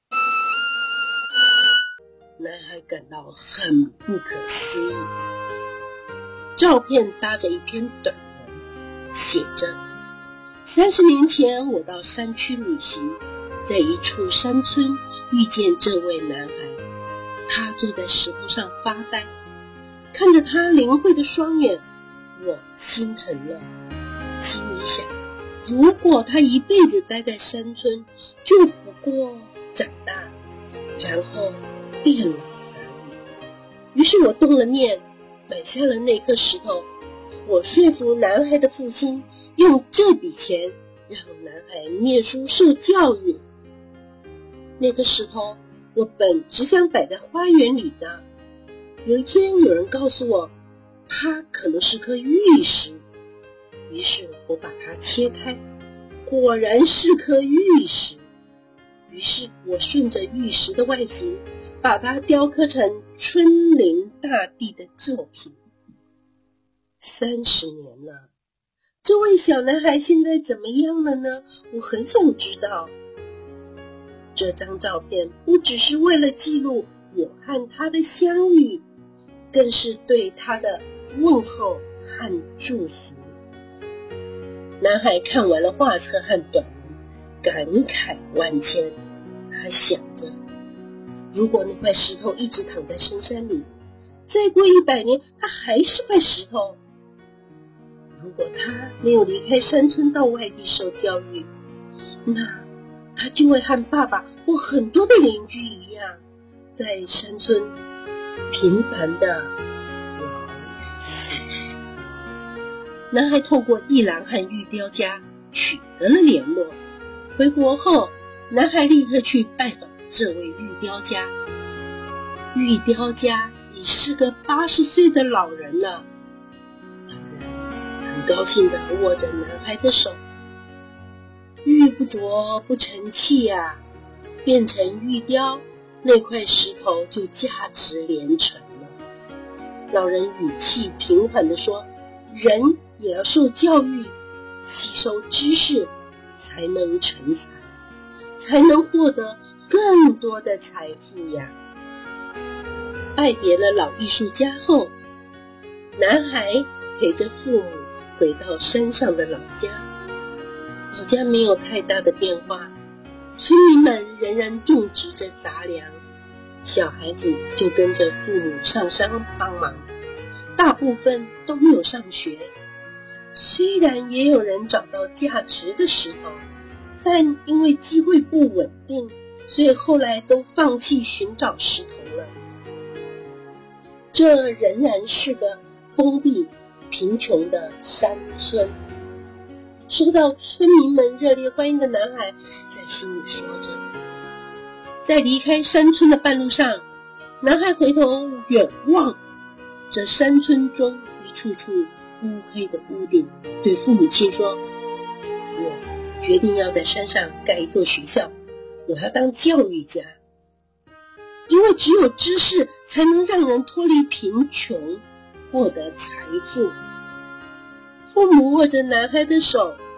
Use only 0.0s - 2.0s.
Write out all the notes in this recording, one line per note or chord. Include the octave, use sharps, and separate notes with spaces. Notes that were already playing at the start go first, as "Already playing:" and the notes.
E6
F6
F#6